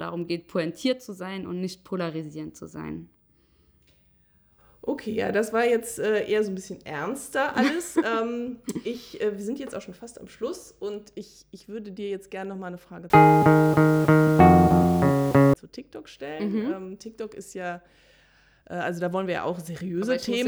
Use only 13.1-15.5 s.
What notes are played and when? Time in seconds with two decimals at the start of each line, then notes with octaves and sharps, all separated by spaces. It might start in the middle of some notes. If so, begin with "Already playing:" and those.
13.13 D#3 G#4
13.46 D#3
13.77 D#3
14.08 D#3
14.39 F2 F#4
14.71 F2
15.02 C#3
15.35 C#3